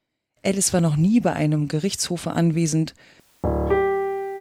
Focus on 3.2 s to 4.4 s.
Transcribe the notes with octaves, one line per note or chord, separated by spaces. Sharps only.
D1
G4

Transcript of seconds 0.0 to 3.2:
Alice war noch nie bei einem Gerichtshofe anwesend,